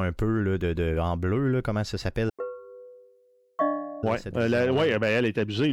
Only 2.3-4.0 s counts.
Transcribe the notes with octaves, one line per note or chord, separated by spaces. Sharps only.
G4 B4
D4 D5 D#5 F5 C#6